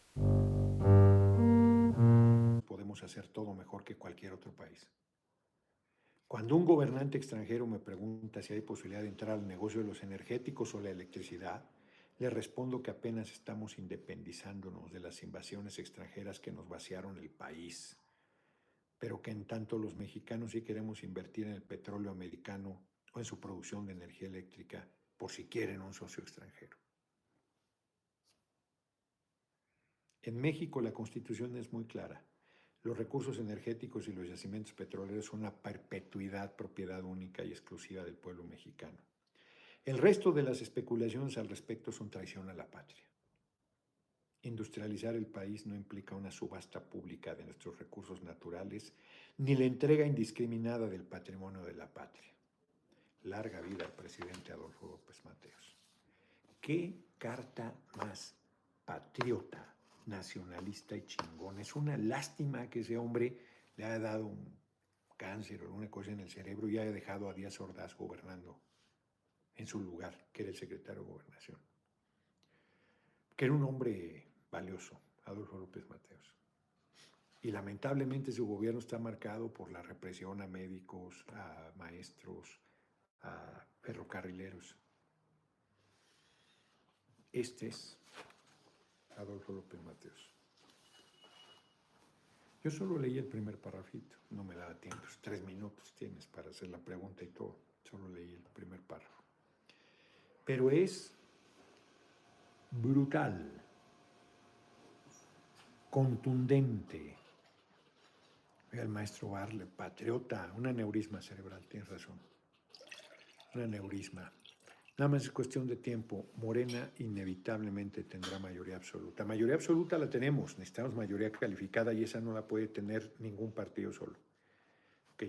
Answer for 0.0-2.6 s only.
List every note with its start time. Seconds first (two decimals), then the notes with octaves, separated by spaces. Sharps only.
0.18 G1
0.81 G2
1.36 A#3
1.94 A#2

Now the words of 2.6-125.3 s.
podemos hacer todo mejor que cualquier otro país. Cuando un gobernante extranjero me pregunta si hay posibilidad de entrar al negocio de los energéticos o la electricidad, le respondo que apenas estamos independizándonos de las invasiones extranjeras que nos vaciaron el país, pero que en tanto los mexicanos sí queremos invertir en el petróleo americano o en su producción de energía eléctrica por si quieren un socio extranjero. En México la constitución es muy clara. Los recursos energéticos y los yacimientos petroleros son una perpetuidad, propiedad única y exclusiva del pueblo mexicano. El resto de las especulaciones al respecto son traición a la patria. Industrializar el país no implica una subasta pública de nuestros recursos naturales ni la entrega indiscriminada del patrimonio de la patria. Larga vida al presidente Adolfo López Mateos. ¿Qué carta más patriota nacionalista y chingón. Es una lástima que ese hombre le haya dado un cáncer o alguna cosa en el cerebro y haya dejado a Díaz Ordaz gobernando en su lugar, que era el secretario de Gobernación. Que era un hombre valioso, Adolfo López Mateos. Y lamentablemente su gobierno está marcado por la represión a médicos, a maestros, a ferrocarrileros. Este es Adolfo López Mateos. Yo solo leí el primer parrafito, no me daba tiempo, tres minutos tienes para hacer la pregunta y todo, solo leí el primer párrafo. Pero es brutal, contundente. El maestro Barle, patriota, un aneurisma cerebral, tienes razón. Un aneurisma. Nada más es cuestión de tiempo. Morena inevitablemente tendrá mayoría absoluta. Mayoría absoluta la tenemos, necesitamos mayoría calificada y esa no la puede tener ningún partido solo. Que